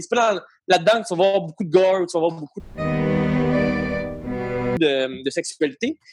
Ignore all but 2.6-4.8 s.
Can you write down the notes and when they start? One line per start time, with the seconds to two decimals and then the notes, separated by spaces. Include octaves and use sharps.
2.78 D#2 D#3 G3 B3 D#5
3.50 D5
4.22 B2 G3 B3